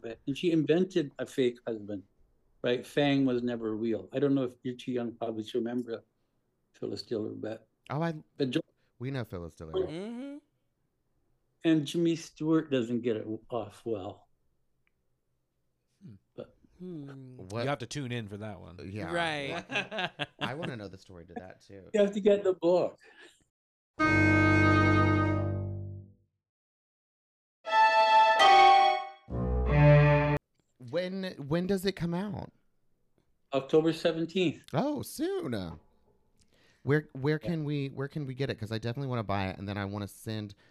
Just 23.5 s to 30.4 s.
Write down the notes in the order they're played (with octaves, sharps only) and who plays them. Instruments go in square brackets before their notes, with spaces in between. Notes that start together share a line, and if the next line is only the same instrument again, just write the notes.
[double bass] G1 [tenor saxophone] D#4
[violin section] E5 A5
[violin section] F#4 C#6 [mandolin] G4 D#5
[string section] B1
D3